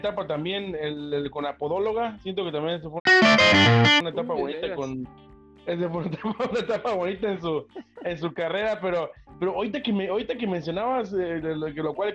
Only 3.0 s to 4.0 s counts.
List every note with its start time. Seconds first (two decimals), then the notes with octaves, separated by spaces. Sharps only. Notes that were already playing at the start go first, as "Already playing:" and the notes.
3.07 F#4
3.22 A3 D5
3.38 C5 D#5
3.52 G2 D4
3.66 A#2
3.85 D4